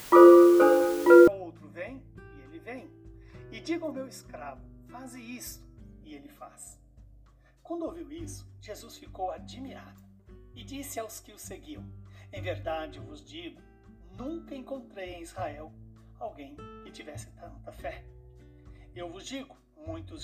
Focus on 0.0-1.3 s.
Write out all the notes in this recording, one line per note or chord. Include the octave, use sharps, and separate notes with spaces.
F4 A4 C5 D6
D4 A4 C5
F4 B4